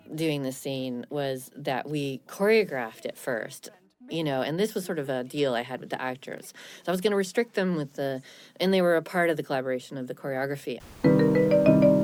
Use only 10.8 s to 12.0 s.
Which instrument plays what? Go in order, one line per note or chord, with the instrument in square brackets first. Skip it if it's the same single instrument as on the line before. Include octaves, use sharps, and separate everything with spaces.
[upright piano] C3 D#3 G3 [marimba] B4
[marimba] A#4
B4
D5
[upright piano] C3 D#3 G3 [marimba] D#5
[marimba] D5